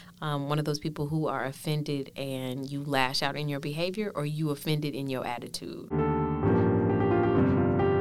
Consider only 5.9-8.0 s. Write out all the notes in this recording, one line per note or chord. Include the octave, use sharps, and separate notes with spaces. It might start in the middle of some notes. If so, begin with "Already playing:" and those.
Already playing: D#2 D3 A3 G4
A4
A1 G2 F3 A#3 G4
G4
G4
F4
G4
G1 F2 C3 G3
F4
G4